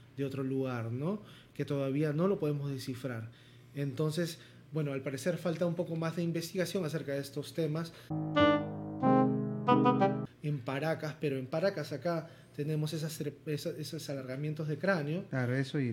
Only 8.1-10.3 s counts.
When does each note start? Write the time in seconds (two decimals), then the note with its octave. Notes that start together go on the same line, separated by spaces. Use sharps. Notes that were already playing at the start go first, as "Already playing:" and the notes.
Already playing: G#1 D#3
8.36 G#1 G#2 D#3 D4
9.02 C3 D#3 G#3 C4
9.68 C3 D#3 G#3 B3
9.85 B3
10.01 G3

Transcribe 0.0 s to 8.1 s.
de otro lugar, ¿no? Que todavía no lo podemos descifrar. Entonces, bueno, al parecer falta un poco más de investigación acerca de estos temas